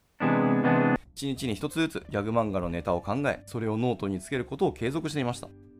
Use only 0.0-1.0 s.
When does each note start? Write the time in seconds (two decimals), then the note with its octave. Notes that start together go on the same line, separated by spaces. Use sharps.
0.20 C3 E3 G#3 B3 D4
0.64 C3 E3 G#3 B3 D4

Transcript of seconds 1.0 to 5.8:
一日に一つずつギャグ漫画のネタを考え、それをノートにつけることを継続していました。